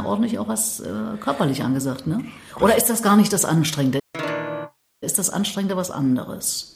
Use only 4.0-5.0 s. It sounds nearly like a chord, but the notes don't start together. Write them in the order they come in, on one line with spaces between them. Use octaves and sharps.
E3 D#3 D4 A#2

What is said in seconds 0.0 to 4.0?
ordentlich auch was äh, körperlich angesagt, ne? Oder ist das gar nicht das Anstrengende?